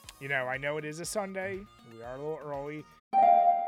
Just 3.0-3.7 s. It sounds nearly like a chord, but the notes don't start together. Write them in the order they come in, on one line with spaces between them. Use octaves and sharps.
G5 D#5 F5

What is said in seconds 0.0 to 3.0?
you know, I know it is a Sunday. We are a little early.